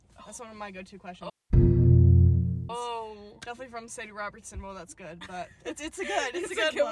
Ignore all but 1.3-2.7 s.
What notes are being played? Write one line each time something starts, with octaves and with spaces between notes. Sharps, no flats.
F2 B2